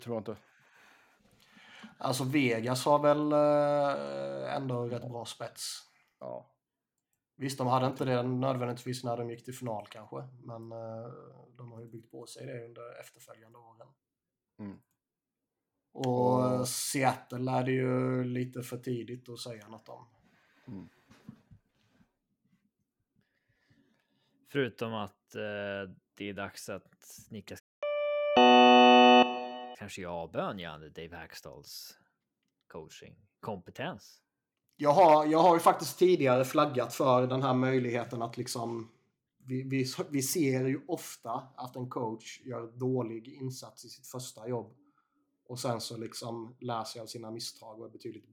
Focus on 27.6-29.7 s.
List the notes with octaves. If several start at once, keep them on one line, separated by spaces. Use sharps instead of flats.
D5
B3 F#4 D#5 A5 F#6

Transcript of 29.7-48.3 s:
kanske gör avbön gällande Dave Hackstalls coaching kompetens. Jag har, jag har ju faktiskt tidigare flaggat för den här möjligheten att liksom... Vi, vi, vi ser ju ofta att en coach gör dålig insats i sitt första jobb. Och sen så liksom lär sig av sina misstag och är betydligt